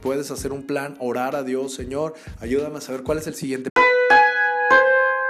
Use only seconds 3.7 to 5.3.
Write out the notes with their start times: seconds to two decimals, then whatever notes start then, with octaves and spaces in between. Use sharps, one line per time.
3.76 B4
4.10 G#5
4.70 C5